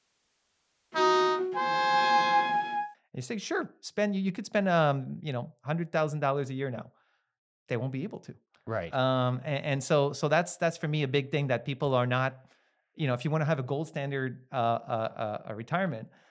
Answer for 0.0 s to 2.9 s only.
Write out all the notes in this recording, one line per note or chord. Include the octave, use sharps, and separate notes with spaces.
D#4 F#4
C5 G#5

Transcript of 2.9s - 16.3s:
you say, sure, spend you you could spend um you know hundred thousand dollars a year now. They won't be able to. Right. Um, and, and so so that's that's for me a big thing that people are not, you know, if you want to have a gold standard uh, uh, uh, retirement,